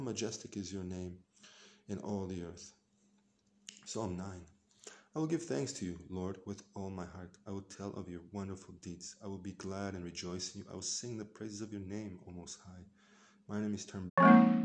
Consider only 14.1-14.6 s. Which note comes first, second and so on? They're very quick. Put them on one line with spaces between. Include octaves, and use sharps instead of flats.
F3 C4 G#3 A#3 D#4